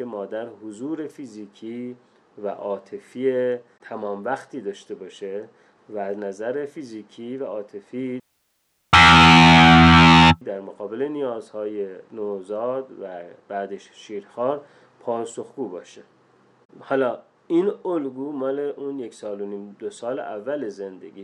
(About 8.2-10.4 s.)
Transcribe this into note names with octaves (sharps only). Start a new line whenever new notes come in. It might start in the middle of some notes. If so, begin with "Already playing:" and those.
E2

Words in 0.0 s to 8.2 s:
مادر حضور فیزیکی و عاطفی تمام وقتی داشته باشه. و از نظر فیزیکی و عاطفی